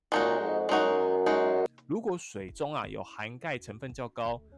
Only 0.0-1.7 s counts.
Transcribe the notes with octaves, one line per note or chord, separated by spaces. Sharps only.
F#2 A#2 G#3 D#4 F#4
F2 G#2
F#2 G#3 D#4 F#4
G#3 D#4 F#4